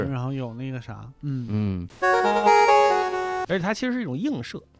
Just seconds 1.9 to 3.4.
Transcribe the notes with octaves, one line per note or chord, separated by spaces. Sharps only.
F#4 C#5
A#4
G#3 A#4
A#4
G#4 A#4
G#4 C#5
F#4
F#4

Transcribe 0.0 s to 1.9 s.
然后有那个啥，嗯。嗯。